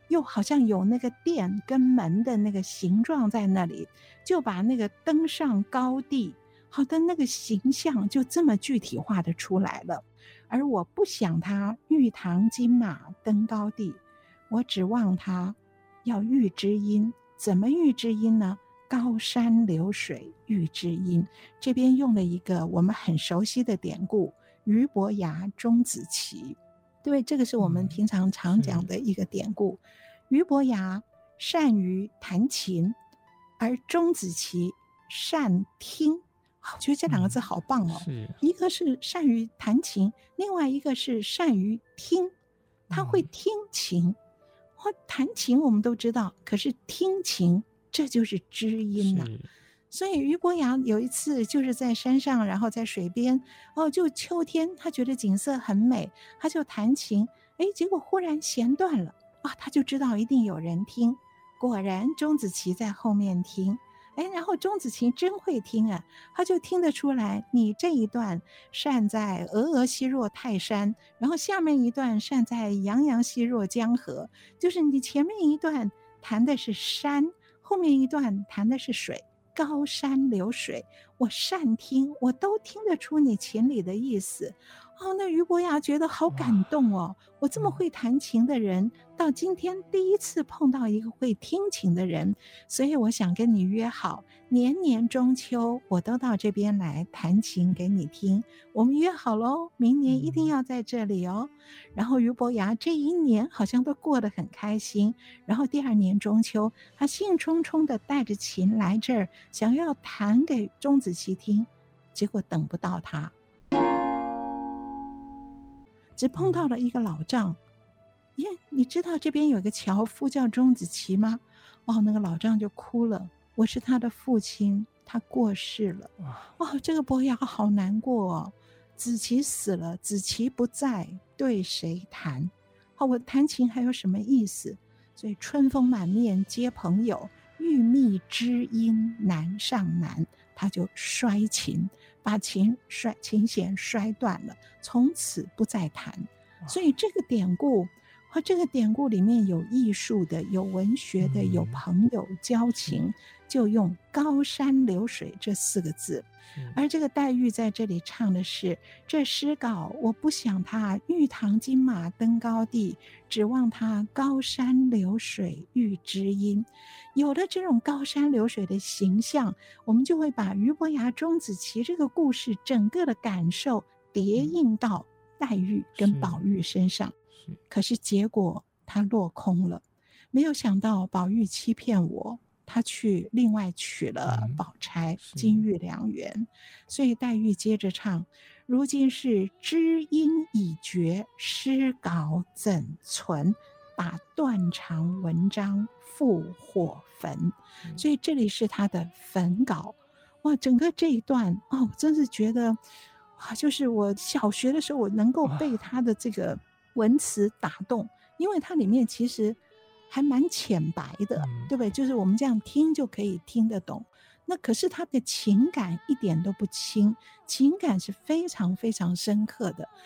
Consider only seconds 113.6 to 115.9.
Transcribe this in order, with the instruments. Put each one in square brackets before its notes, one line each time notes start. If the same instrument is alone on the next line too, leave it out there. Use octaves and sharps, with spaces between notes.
[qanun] A#3 F4 [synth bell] C#4 G#5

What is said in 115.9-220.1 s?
只碰到了一个老丈，耶，你知道这边有个樵夫叫钟子期吗？哦，那个老丈就哭了。我是他的父亲，他过世了。哦，这个伯牙好难过哦。子期死了，子期不在，对谁弹？好，我弹琴还有什么意思？所以春风满面皆朋友，欲觅知音难上难。他就摔琴，把琴摔琴弦摔断了，从此不再弹。所以这个典故和这个典故里面有艺术的，有文学的，有朋友交情，就用高山流水这四个字。而这个黛玉在这里唱的是这诗稿，我不想他玉堂金马登高地，指望他高山流水遇知音。有了这种高山流水的形象，我们就会把俞伯牙钟子期这个故事整个的感受叠印到黛玉跟宝玉身上。可是结果他落空了，没有想到宝玉欺骗我。他去另外娶了宝钗，金玉良缘，所以黛玉接着唱：“如今是知音已绝，诗稿怎存？把断肠文章付火焚。”所以这里是他的焚稿。哇，整个这一段哦，真是觉得哇，就是我小学的时候，我能够被他的这个文词打动，因为它里面其实。还蛮浅白的，对不对？就是我们这样听就可以听得懂。那可是他的情感一点都不轻，情感是非常非常深刻的。